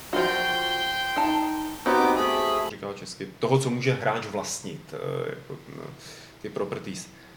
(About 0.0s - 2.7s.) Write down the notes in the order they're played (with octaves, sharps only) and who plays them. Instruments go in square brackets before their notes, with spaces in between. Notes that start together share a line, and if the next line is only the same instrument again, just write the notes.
[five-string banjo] F3 F4 F#4 [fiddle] G5 C6
[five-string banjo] D#4 A5
[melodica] B3 D#4 [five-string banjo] C4 F#4 G4 [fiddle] D6
[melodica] A3 G#4 [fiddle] B5